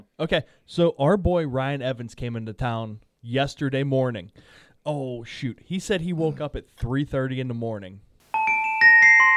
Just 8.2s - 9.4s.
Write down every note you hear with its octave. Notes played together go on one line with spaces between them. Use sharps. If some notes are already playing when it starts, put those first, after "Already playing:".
A5
D7
E7
A#6
C7
C6